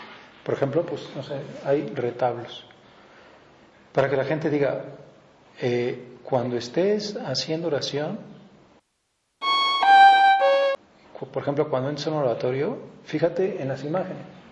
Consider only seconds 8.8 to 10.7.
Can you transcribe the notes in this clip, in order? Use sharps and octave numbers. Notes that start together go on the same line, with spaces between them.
C#6
G5
C#5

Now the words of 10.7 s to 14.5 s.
por ejemplo, cuando entras en un oratorio, fíjate en las imágenes.